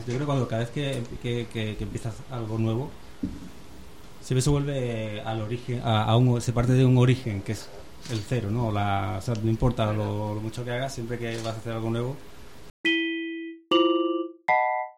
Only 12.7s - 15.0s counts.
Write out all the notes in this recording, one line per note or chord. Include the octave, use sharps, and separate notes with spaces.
E4 B6 D#7 G7
E4 F4 C5 D6 F7 F#7
D#5 F#5 A5 B5 B6 C7